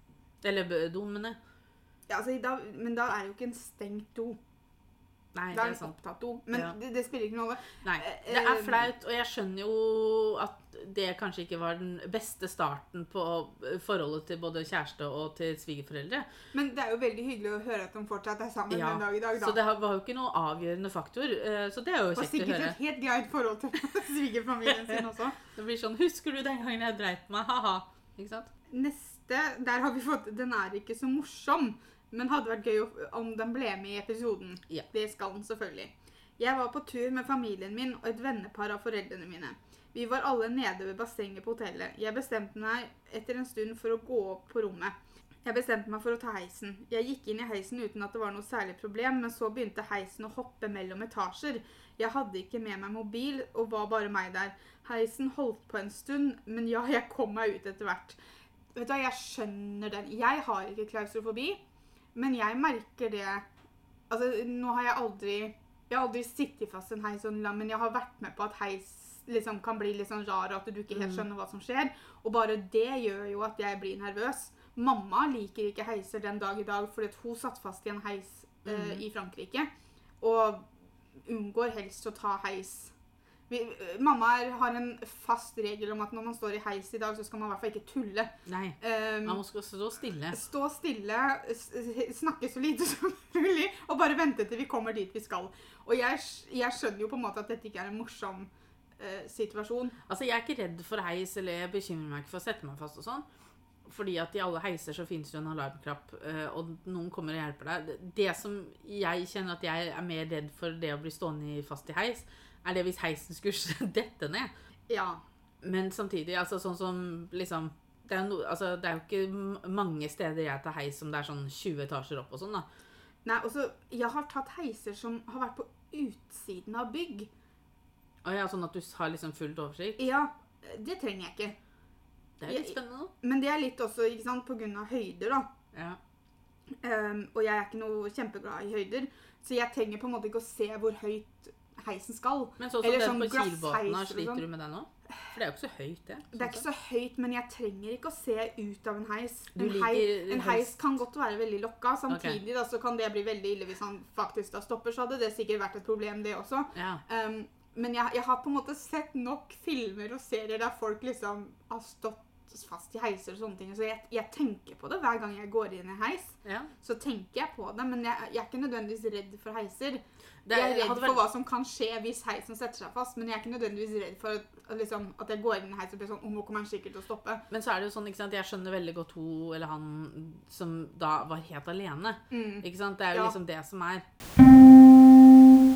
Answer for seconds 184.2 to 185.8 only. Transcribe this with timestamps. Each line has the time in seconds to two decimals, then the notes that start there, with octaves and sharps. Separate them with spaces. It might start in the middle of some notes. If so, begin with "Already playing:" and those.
184.39 C4